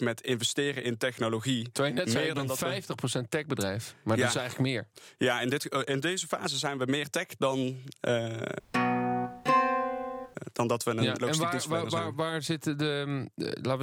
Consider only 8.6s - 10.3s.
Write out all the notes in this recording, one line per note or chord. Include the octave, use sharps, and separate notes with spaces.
B2 F#3 B3
B3 C4 C5